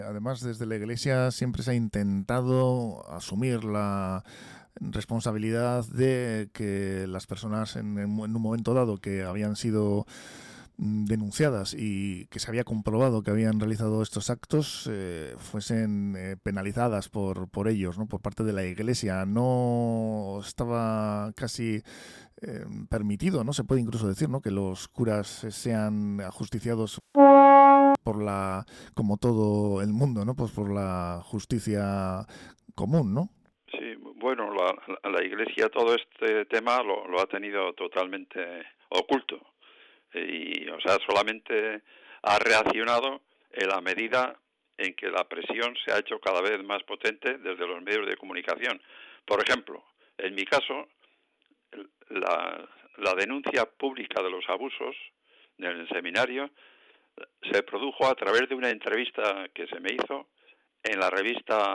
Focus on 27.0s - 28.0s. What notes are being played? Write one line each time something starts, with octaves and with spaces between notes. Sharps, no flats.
C#4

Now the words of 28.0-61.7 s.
por la, como todo el mundo, ¿no? pues por la justicia común, ¿no? Sí, bueno, la, Iglesia todo este tema lo, ha tenido totalmente oculto y, o sea, solamente ha reaccionado en la medida en que la presión se ha hecho cada vez más potente desde los medios de comunicación. Por ejemplo, en mi caso, la, la denuncia pública de los abusos en el seminario se produjo a través de una entrevista que se me hizo en la revista